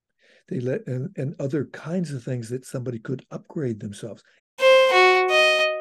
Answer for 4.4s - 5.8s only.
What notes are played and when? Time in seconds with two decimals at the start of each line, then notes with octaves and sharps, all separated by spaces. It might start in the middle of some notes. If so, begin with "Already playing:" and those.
4.60 C5
4.93 F#4
5.31 D#5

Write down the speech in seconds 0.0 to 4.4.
They let and, and other kinds of things that somebody could upgrade themselves